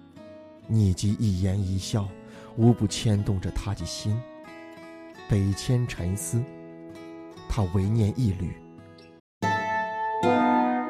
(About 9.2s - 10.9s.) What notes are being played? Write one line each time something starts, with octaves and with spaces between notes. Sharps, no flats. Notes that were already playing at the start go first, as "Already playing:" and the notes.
A4 E5 A5
B3 D#4 F4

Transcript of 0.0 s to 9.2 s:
你及一言一笑，无不牵动着他的心。北迁沉思，他唯念一缕；